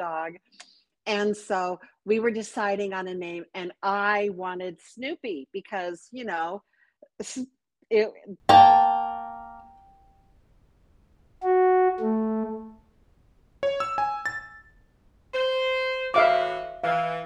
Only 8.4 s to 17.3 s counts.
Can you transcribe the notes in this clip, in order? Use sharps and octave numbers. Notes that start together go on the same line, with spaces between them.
A#3 G5 A5
F#4
A3
C#5
E6
G#5
A6
C5
A2 E3 F#4 E5 F5 D6
E3 F5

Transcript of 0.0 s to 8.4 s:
dog. And so we were deciding on a name, and I wanted Snoopy because, you know, it,